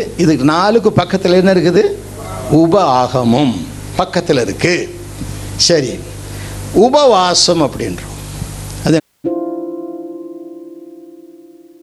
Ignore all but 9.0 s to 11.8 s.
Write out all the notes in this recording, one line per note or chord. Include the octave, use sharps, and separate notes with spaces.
D4 E4 F4 C5